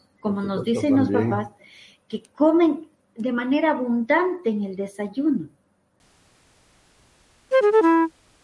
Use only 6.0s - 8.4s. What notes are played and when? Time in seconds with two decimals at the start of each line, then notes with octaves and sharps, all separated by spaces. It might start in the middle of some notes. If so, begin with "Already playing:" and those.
7.52 C5
7.62 G#4
7.72 A4
7.82 E4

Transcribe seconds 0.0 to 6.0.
como nos dicen los papás, que comen de manera abundante en el desayuno.